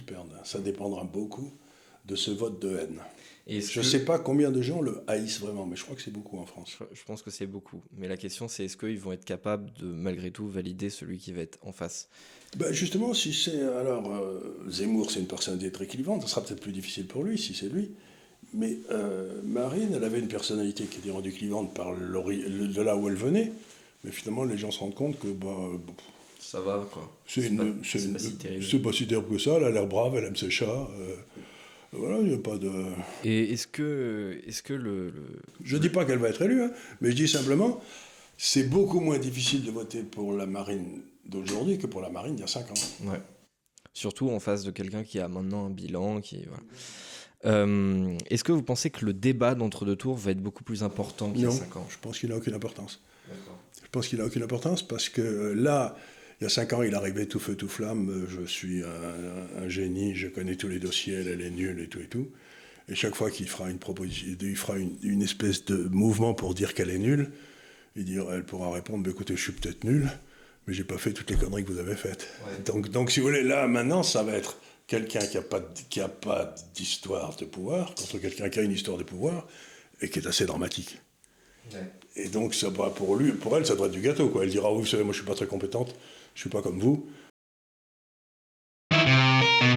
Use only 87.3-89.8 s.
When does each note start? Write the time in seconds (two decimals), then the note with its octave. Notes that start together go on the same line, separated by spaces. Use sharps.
88.92 D#3 E4
89.07 C3
89.41 A#4
89.61 B2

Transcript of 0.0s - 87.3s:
perde. Ça dépendra beaucoup de ce vote de haine. Je ne sais pas combien de gens le haïssent vraiment, mais je crois que c'est beaucoup en France. Je pense que c'est beaucoup. Mais la question, c'est est-ce qu'ils vont être capables de, malgré tout, valider celui qui va être en face? Ben Justement, si c'est. Alors, euh, Zemmour, c'est une personnalité très clivante, ça sera peut-être plus difficile pour lui, si c'est lui. Mais euh, Marine, elle avait une personnalité qui était rendue clivante par de là où elle venait. Mais finalement, les gens se rendent compte que. Bah, ça va, quoi. C'est pas, si terrible. C'est pas si terrible que ça, elle a l'air brave, elle aime ses chats. Euh, voilà, il n'y a pas de. Et est-ce que, est-ce que le, Je ne dis pas qu'elle va être élue, hein, mais je dis simplement, c'est beaucoup moins difficile de voter pour la marine d'aujourd'hui que pour la marine d'il y a 5 ans. Ouais. Surtout en face de quelqu'un qui a maintenant un bilan, qui. Voilà. Euh, est-ce que vous pensez que le débat d'entre-deux tours va être beaucoup plus important qu'il y a 5 ans? Je pense qu'il n'a aucune importance. Je pense qu'il n'a aucune importance parce que euh, là, il y a 5 ans, il arrivait tout feu, tout flamme. Je suis un, génie, je connais tous les dossiers, elle, est nulle et tout et tout. Et chaque fois qu'il fera une proposition, il fera une, espèce de mouvement pour dire qu'elle est nulle, il dira, elle pourra répondre bah, écoutez, je suis peut-être nulle, mais j'ai pas fait toutes les conneries que vous avez faites. Donc, donc, si vous voulez, là, maintenant, ça va être quelqu'un qui n'a pas, qui a pas d'histoire de pouvoir contre quelqu'un qui a une histoire de pouvoir et qui est assez dramatique. Et donc, ça, pour lui, pour elle, ça doit être du gâteau. Quoi. Elle dira Oui, vous savez, moi, je suis pas très compétente, je suis pas comme vous,